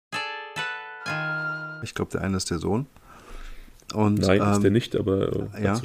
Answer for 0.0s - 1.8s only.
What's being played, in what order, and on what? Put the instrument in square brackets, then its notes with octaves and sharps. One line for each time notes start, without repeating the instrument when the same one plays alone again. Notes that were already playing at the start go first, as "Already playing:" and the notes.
[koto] G#4 A4 D5
A4 B4 F#5
[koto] D#3 F4 G#5 [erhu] F6